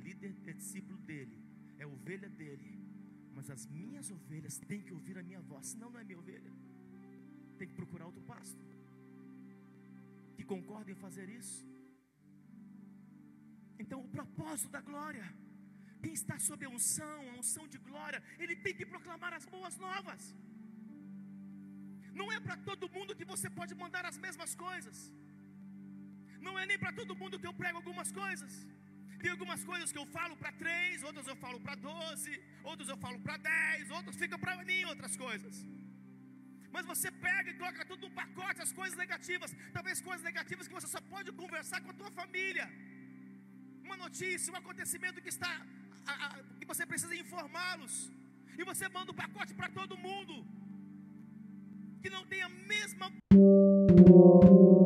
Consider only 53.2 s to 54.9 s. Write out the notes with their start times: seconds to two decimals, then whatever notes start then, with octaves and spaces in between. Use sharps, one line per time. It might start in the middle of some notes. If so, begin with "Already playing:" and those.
53.31 G3
53.89 F3
53.98 F#3
54.07 F3
54.42 G3
54.46 F#3